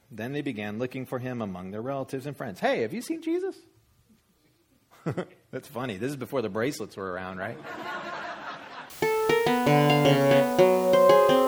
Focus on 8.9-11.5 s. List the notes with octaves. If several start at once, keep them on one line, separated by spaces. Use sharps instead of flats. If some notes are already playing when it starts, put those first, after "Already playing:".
A4
A#4
B3
D3
F5
C#3
B3
F#3
C5
G#4
C4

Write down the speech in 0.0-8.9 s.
Then they began looking for him among their relatives and friends. Hey, have you seen Jesus? That's funny. This is before the bracelets were around, right?